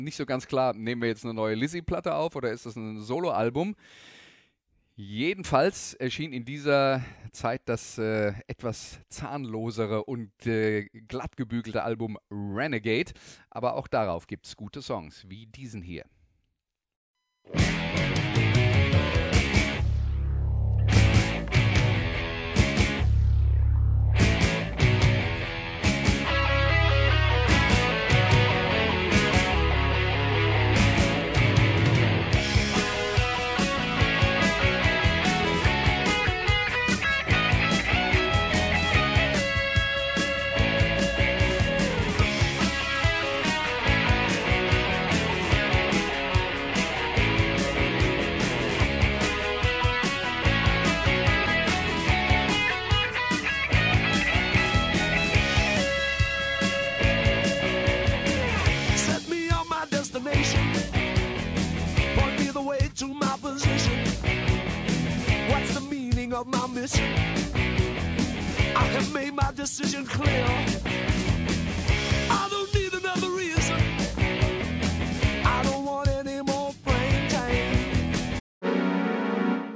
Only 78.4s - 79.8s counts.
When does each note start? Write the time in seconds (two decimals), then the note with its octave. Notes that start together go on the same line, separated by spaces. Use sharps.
78.62 F#3 G3 A3 B3 C#4 A#4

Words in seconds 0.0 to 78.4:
nicht so ganz klar, nehmen wir jetzt eine neue Lizzie-Platte auf oder ist das ein Soloalbum? Jedenfalls erschien in dieser Zeit das äh, etwas zahnlosere und äh, glatt gebügelte Album Renegade, aber auch darauf gibt es gute Songs, wie diesen hier. Of my mission. I have made my decision clear. I don't need another reason. I don't want any more plain time.